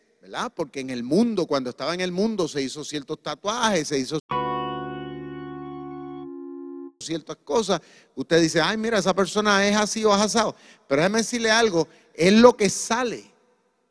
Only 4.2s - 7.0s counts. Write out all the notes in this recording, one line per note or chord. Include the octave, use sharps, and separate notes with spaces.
D2 C#4 F4 F#4 B4 C#6